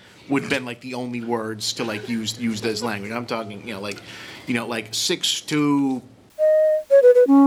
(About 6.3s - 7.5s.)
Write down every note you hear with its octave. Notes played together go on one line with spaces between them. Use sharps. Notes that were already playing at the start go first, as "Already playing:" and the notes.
D#5
C#5
B4
B4
C#4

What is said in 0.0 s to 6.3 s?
would have been like the only words to like use use as language. I'm talking, you know, like you know, like six two